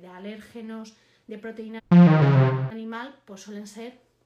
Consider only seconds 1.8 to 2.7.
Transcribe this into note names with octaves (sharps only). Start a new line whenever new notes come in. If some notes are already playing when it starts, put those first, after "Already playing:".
F3
D#3
C#3
C3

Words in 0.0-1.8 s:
de alérgenos de proteína